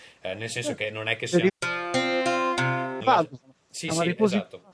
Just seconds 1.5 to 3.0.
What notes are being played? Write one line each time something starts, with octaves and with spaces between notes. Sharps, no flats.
F3
C4
F4
C3